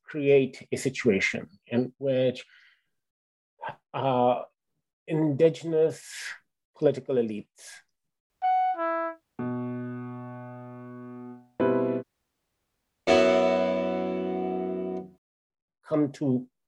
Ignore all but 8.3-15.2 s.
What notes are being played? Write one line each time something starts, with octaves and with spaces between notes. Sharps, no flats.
F#5
E4
B2
B2 G3 C4 E4 B4
F#2 F#3 B3 E4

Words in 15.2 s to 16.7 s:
come to